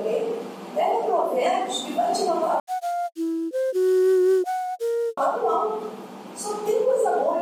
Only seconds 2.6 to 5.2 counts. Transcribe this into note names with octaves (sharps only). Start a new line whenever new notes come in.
F#5
F5
E4
C5
F#4
F#5
A#4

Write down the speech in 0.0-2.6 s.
ler, pega provérbios que vai te mandar